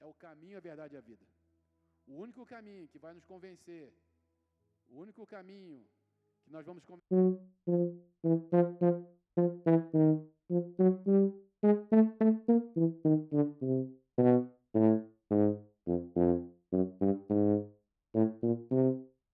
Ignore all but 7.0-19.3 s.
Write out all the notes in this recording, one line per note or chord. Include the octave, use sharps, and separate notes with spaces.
F#3
F3
E3
F3
F3
F3
E3
D#3
F3
F#3
G3
G#3
A3
A3
A#3
E3
D#3
D3
C3
B2
A2
G#2
F2
F2
F#2
G2
G#2
A2
A#2
C3